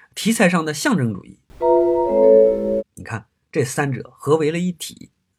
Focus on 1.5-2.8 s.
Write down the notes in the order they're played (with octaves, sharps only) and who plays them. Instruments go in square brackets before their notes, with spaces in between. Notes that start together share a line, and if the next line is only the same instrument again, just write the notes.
[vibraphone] F4 B4 E5 A#5
B4 E5
G#3 C4 A4 C#5
A4 C#5
E4 G4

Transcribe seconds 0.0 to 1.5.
题材上的象征主义。